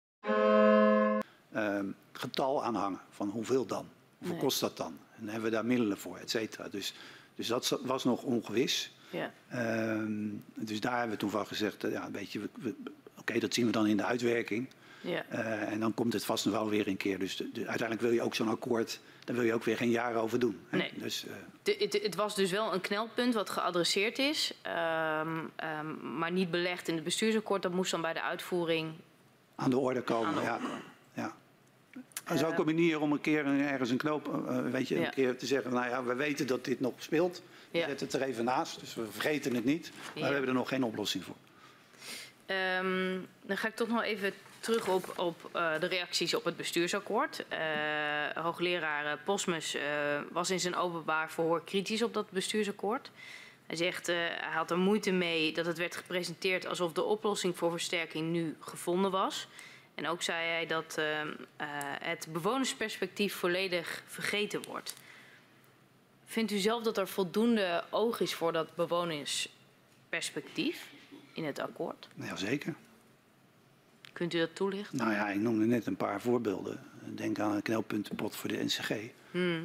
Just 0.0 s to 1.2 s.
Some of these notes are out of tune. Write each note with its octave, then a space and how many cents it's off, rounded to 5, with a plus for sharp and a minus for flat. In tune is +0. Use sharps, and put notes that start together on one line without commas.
G#3 +45 C5 +0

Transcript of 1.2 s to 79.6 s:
ehm, getal aan hangen van hoeveel dan? Hoeveel Nee. kost dat dan? En hebben we daar middelen voor, et cetera. Dus, dus dat was nog ongewis. Ja. Ehm, dus daar hebben we toen van gezegd, eh, ja, weet je, oké, dat zien we dan in de uitwerking. Ja. Eh, en dan komt het vast nog wel weer een keer. Dus de- de- uiteindelijk wil je ook zo'n akkoord, daar wil je ook weer geen jaren over doen. hè. Nee. Dus, eh, het, het was dus wel een knelpunt wat geadresseerd is, ehm, ehm, maar niet belegd in het bestuursakkoord. Dat moest dan bij de uitvoering. aan de orde komen. De ja. ja. Dat is ook een manier om een keer ergens een knoop, eh, weet je, Ja. een keer te zeggen, nou ja, we weten dat dit nog speelt. We Ja. zetten het er even naast, dus we vergeten het niet. Maar we hebben er nog geen oplossing voor. Ehm, dan ga ik toch nog even terug op, op eh, de reacties op het bestuursakkoord. Eh, hoogleraar eh, Posmus was in zijn openbaar verhoor kritisch op dat bestuursakkoord. Hij zegt, hij had er moeite mee dat het werd gepresenteerd alsof de oplossing voor versterking nu gevonden was. En ook zei hij dat ehm, eh, het bewonersperspectief volledig vergeten wordt. Vindt u zelf dat er voldoende oog is voor dat bewonersperspectief in het akkoord? Ja, zeker. Kunt u dat toelichten? Nou ja, ik noemde net een paar voorbeelden. Denk aan een knelpuntenpot voor de NCG. Hmm.